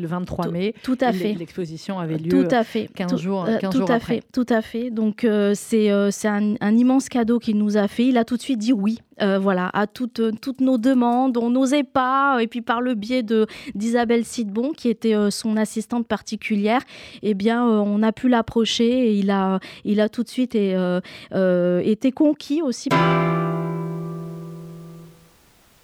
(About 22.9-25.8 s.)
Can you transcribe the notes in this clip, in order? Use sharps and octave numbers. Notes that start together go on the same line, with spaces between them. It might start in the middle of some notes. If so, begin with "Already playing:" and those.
E3 C4 D4 E4 F4 G4